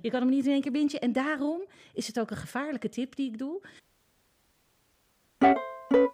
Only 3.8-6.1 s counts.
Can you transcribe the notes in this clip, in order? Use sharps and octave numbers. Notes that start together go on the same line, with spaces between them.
C#4 G4 E5 F#5
C5
C#4 B4